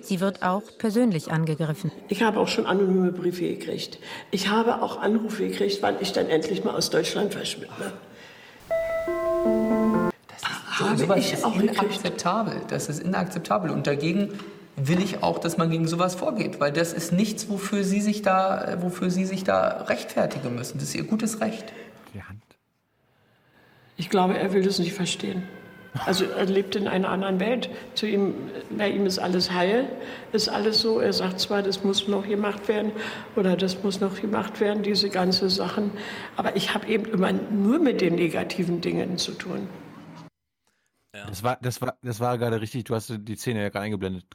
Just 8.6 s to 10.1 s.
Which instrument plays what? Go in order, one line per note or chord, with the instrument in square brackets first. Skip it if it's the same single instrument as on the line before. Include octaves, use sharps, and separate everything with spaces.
[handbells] E5
E5
F4
E5
[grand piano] A3 [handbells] E5
[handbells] F4
[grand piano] A3
[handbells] F4
[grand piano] F3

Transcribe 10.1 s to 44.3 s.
So, Habe sowas ich ist auch gekriegt. inakzeptabel. Das ist inakzeptabel. Und dagegen will ich auch, dass man gegen sowas vorgeht, weil das ist nichts, wofür Sie sich da, wofür Sie sich da rechtfertigen müssen. Das ist Ihr gutes Recht. Ich glaube, er will das nicht verstehen. Also er lebt in einer anderen Welt. Zu ihm, bei ihm ist alles heil, ist alles so. Er sagt zwar, das muss noch gemacht werden oder das muss noch gemacht werden, diese ganze Sachen. Aber ich habe eben immer nur mit den negativen Dingen zu tun. Das war, das war, das war gerade richtig, du hast die Szene ja gerade eingeblendet.